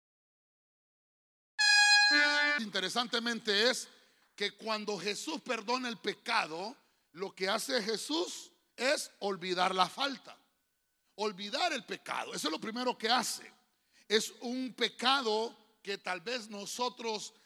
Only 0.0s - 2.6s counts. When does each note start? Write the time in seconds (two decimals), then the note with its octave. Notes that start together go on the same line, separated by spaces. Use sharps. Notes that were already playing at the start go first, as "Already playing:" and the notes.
1.60 G#5
2.12 D4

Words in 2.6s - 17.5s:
interesantemente es que cuando Jesús perdona el pecado, lo que hace Jesús es olvidar la falta, olvidar el pecado. Eso es lo primero que hace. Es un pecado que tal vez nosotros